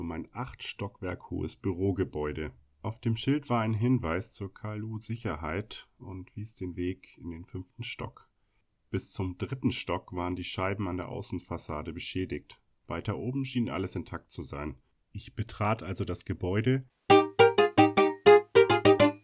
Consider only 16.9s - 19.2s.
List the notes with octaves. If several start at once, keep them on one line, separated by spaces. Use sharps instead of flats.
D#4 G4
G4 A#4
F4 G#4
D#4 G4
D#4 G4
F4 G#4
G4 A#4
F4 G#4
D#4 G4
D4 F4